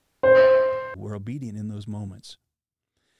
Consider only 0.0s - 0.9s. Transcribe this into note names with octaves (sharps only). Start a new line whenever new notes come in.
C5